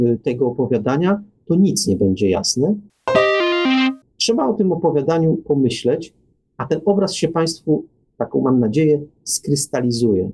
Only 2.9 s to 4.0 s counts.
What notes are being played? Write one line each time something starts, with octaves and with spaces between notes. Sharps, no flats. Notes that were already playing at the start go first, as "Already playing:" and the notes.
C5
G4 D#5
F4
C4